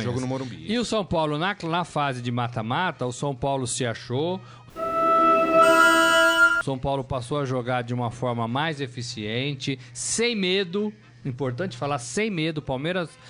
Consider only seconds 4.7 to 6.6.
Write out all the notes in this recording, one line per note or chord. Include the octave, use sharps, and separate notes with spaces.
E5
E4 F6